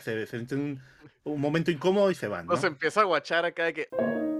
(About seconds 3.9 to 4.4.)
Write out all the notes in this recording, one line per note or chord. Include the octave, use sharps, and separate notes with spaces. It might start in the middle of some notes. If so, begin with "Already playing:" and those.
C5
A#3 C#5
D#4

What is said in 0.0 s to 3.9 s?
se, siente un, un momento incómodo y se van. ¿no? Nos empieza a guachar acá de que.